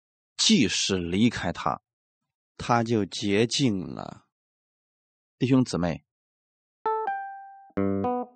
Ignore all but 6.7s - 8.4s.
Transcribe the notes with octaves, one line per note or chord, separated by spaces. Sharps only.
A4
G5
G2
B3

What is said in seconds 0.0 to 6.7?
即使离开他，他就洁净了。弟兄姊妹，